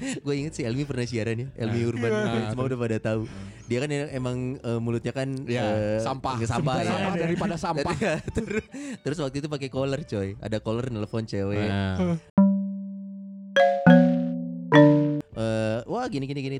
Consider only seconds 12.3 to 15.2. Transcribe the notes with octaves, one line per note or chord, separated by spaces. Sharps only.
G3
C#5 F5
F3 B3 C#5
D3 D4 D5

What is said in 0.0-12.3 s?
gue inget si Elmi pernah siaran ya, Elmi Urban, Nah, semua udah pada tahu. Dia kan emang eh, mulutnya kan Ya, sampah. sampah ya. Sampah daripada sampah. terus, terus waktu itu pakai collar coy, ada collar nelfon cewek. Nah.